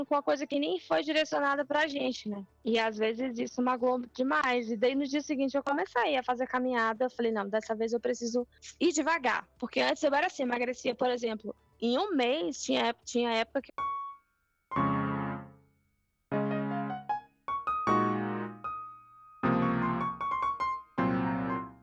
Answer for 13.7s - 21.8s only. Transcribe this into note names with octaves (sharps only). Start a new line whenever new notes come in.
C#6
C6
F2 C#3 G#3 C#6
C#3 G#3 C#4 D#5
D#5
F5
F#5
G#5
C#6
D#6
A#2 G#3 D#4 F#4 C#6
D#6
C#2 C3 F3 A#3 D#6
C#6
C6
C#6
C#6
C6
C#6
C6
C2 A#2 F#3 C4 C6
A#5
C6